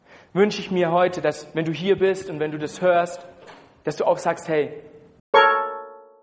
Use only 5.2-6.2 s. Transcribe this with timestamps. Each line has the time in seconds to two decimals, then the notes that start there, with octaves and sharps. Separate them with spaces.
5.34 A4 A#4 C#5 C#6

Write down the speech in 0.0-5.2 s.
wünsche ich mir heute, dass wenn du hier bist und wenn du das hörst, dass du auch sagst, hey,